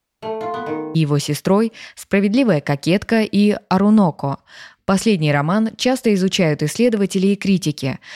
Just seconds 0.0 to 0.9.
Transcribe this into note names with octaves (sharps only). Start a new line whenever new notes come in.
A3
F4
B3
D#3